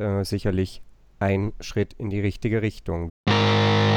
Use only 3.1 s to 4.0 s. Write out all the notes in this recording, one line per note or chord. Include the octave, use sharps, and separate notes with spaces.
G#2 A#4